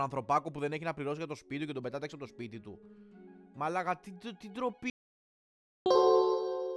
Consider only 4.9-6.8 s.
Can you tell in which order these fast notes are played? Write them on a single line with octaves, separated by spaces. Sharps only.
F#4 C5 A4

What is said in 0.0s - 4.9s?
ανθρωπάκο που δεν έχει να πληρώσει για το σπίτι και τον πετάτε έξω από το σπίτι του. Μαλάκα τι, τι ντροπή